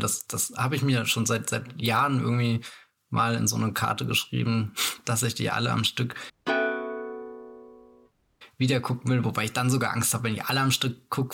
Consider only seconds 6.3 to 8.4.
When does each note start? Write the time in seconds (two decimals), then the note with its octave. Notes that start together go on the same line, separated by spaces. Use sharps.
6.46 B3 C#4 F#4 A4 E5 G5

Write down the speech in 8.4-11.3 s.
wieder gucken will, wobei ich dann sogar Angst habe, wenn ich alle am Stück gucke,